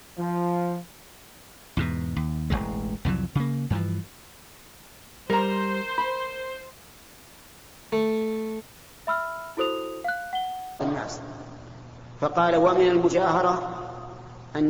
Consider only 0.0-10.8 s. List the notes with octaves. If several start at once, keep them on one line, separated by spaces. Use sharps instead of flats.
F3
E2 G#2 B2
D#2
E1 A1 F2 G#3
C2 F2 E3 F#3
C#3 A#3
G2 E3 F3
G3 A#4 C5 A#5
B5
A3
E5 B5 E6 F6
E4 F#4 A4 C5 D#6 F7
F5 F#6
F#5 G7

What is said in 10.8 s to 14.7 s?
الناس فقال ومن المجاهرة أن